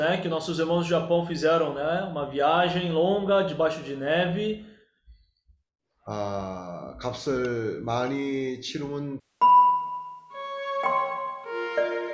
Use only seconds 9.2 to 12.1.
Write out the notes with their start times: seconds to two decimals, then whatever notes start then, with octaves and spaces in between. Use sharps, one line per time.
9.41 B5
10.33 C#5
10.83 G5 C6
11.46 F4 A#4
11.77 D5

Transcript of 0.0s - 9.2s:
né, que nossos irmãos do Japão fizeram né, uma viagem longa debaixo de neve. 아, 값을 많이 치르면